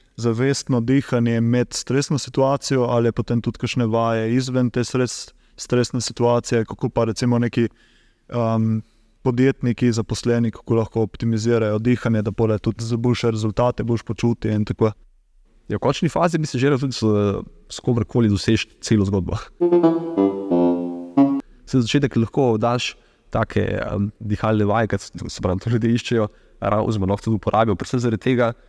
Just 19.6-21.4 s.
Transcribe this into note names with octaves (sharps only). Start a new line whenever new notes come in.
F3
F3
E3
G2
F2
C#3